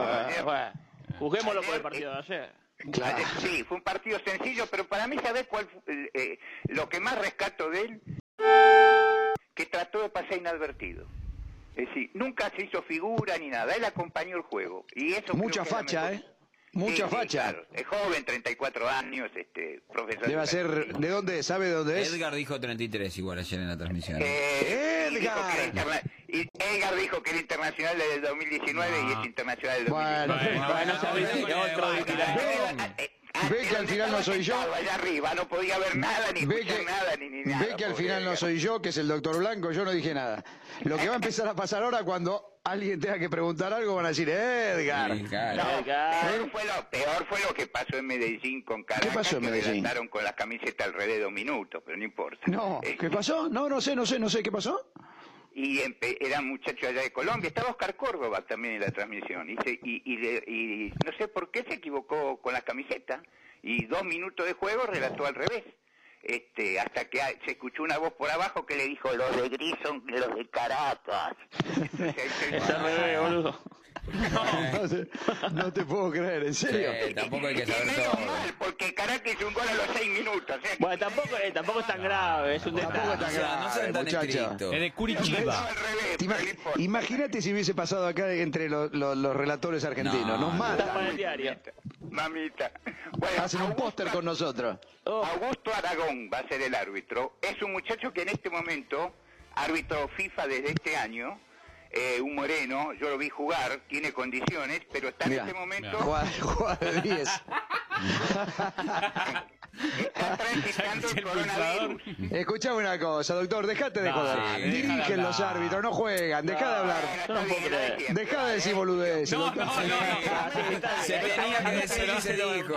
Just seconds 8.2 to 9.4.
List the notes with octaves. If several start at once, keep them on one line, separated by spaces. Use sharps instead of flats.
A4 G5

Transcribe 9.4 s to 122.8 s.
Que trató de pasar inadvertido. Es decir, nunca se hizo figura ni nada. Él acompañó el juego. Y eso Mucha facha, ¿eh? Mucha Sí, sí, facha. claro. Es joven, 34 años, este, profesor. Debe ser, ¿de dónde? ¿Sabe de dónde es? Edgar dijo 33 igual ayer en la transmisión. Eh, Edgar. y Edgar dijo que era internacional desde el 2019 y es internacional del Bueno, 2019. Bueno, eh, Ve que al final no soy yo. Allá arriba, no podía ver nada, ni Ve que, nada, ni, ni nada. ve que al final no soy yo, que es el doctor Blanco, yo no dije nada. Lo que va a empezar a pasar ahora cuando alguien tenga que preguntar algo van a decir, Edgar. No, Edgar. peor fue, lo, peor fue lo que pasó en Medellín con Caracas, pasó en que Medellín? relataron con las camisetas al revés de dos minutos, pero no importa. No, ¿qué pasó? No, no sé, no sé, no sé, ¿qué pasó? Y empe- era un muchacho allá de Colombia, estaba Oscar Córdoba también en la transmisión, y, se- y, y no sé por qué se equivocó con la camiseta, y dos minutos de juego relató al revés. Este, hasta que se escuchó una voz por abajo que le dijo, los de gris son los de Caracas. Entonces, ahí se- boludo. No, sé, no te puedo creer, ¿en serio? Eh, tampoco hay que saber todo. mal, porque Caracas hizo un gol a los seis minutos. o sea que- Bueno, tampoco, eh, tampoco es tan grave, es un Tampoco detalle. es tan O sea, no grave. Es de Curitiba. Te no. Imagínate si hubiese pasado acá entre lo- lo- los relatores argentinos. No, Nos no. Matan. el diario. Mamita. Bueno, Hacen un póster con nosotros. Oh, Augusto Aragón va a ser el árbitro. Es un muchacho que en este momento, árbitro FIFA desde este año, eh, un moreno, yo lo vi jugar, tiene condiciones, pero está en Mirá, este momento, Juega, de 10. está transitando el coronavirus. Escuchame una cosa, doctor, dejate de No, joder. sí, de Dirigen los árbitros, no juegan, deja de hablar. No bien, lo de decir boludeces, No, no, no, no. Se tenía que decir y se dijo.